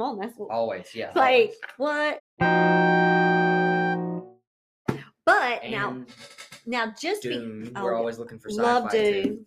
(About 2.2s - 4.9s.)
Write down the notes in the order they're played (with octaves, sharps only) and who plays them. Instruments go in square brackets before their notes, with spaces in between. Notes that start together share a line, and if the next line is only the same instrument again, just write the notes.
[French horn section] A#2 F#4 [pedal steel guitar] F3 D#4 [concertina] G5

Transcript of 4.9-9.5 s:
what but now And now just be, oh, we're always looking for sci-fi love too.